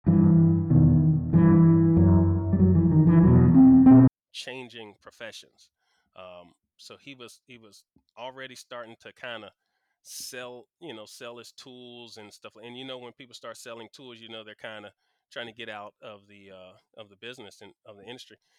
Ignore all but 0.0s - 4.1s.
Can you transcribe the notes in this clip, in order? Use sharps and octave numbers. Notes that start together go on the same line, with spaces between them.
G2 E3
E2 B2 D#3
G2 E3
F#2
G3
F#2 F#3
E3
D#3
E3
E2 B2 F#3
C4
B2 C4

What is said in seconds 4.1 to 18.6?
changing professions. Um, so he was he was already starting to kind of sell, you know, sell his tools and stuff. And you know, when people start selling tools, you know, they're kind of trying to get out of the uh, of the business and of the industry,